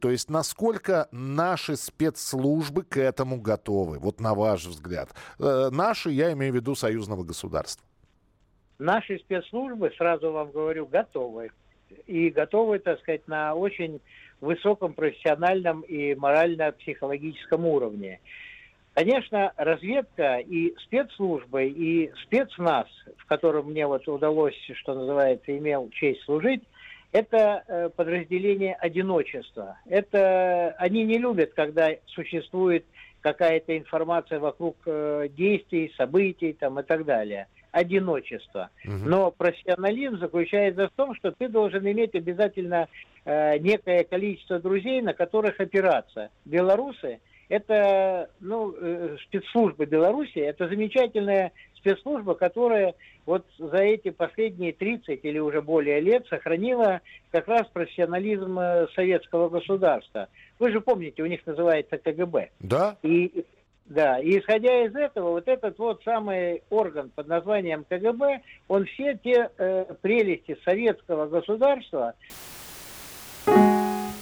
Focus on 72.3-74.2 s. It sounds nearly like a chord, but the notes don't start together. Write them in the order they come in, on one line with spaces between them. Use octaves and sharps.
G#4 F#4 G#3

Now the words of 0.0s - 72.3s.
То есть насколько наши спецслужбы к этому готовы? Вот на ваш взгляд. Э, наши, я имею в виду союзного государства. Наши спецслужбы, сразу вам говорю, готовы. И готовы, так сказать, на очень высоком профессиональном и морально-психологическом уровне. Конечно, разведка и спецслужбы, и спецназ, в котором мне вот удалось, что называется, имел честь служить, это э, подразделение одиночества. Это они не любят, когда существует какая-то информация вокруг э, действий, событий там, и так далее одиночество. Угу. Но профессионализм заключается в том, что ты должен иметь обязательно э, некое количество друзей, на которых опираться. Белорусы это ну, э, спецслужба Беларуси, это замечательная спецслужба, которая вот за эти последние 30 или уже более лет сохранила как раз профессионализм э, советского государства. Вы же помните, у них называется КГБ. Да. И да, и исходя из этого, вот этот вот самый орган под названием КГБ, он все те э, прелести советского государства